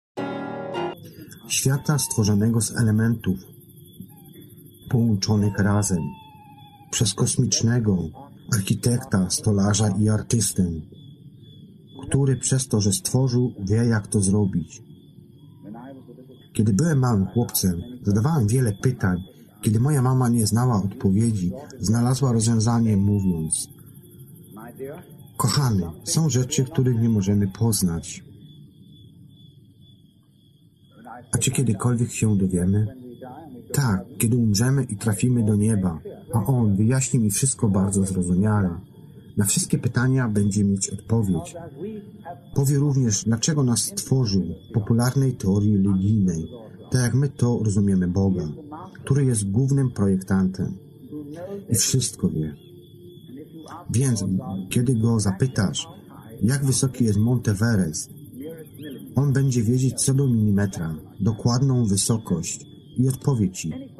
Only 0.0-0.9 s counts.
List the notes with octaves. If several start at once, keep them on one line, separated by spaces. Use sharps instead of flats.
F#2 A#2 D#3 G3 C#4
G2 E3 F4 A#5